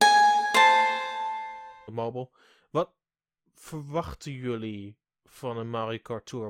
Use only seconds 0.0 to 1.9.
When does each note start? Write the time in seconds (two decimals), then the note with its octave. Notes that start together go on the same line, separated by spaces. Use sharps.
0.01 G#5
0.54 C5 A5